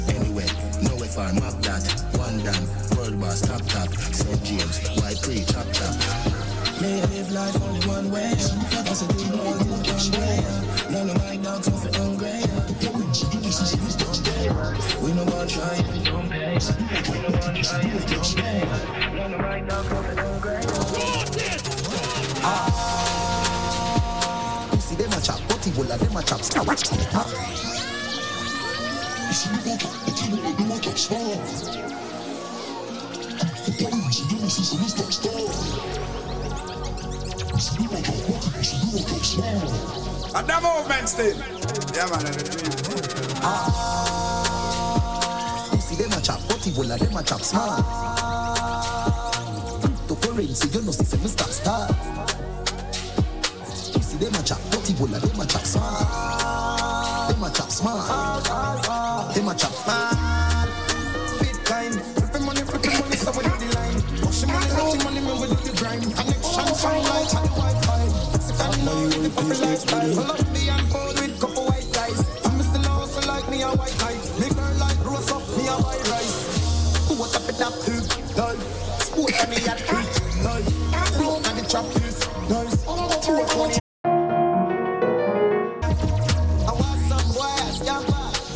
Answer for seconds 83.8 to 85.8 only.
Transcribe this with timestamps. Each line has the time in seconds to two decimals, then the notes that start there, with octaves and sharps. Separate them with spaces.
84.04 D#2 F4
84.29 D#2 F4
84.53 F#3 F4
84.70 F#4
84.77 A#3
84.85 F#4
85.02 A#1 B4
85.19 D5
85.26 G#3
85.35 G#4
85.51 A#3 F#4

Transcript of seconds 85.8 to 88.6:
I want some boy, scamper.